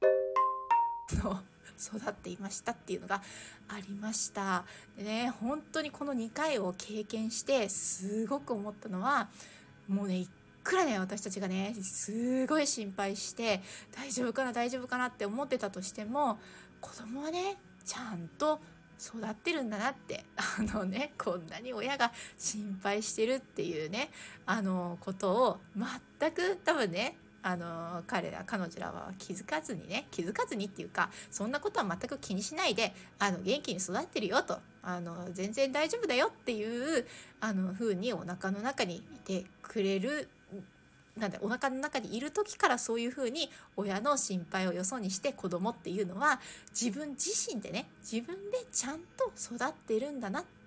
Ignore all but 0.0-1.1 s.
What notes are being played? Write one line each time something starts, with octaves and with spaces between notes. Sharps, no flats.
G4 C5 D#5
C6
A#5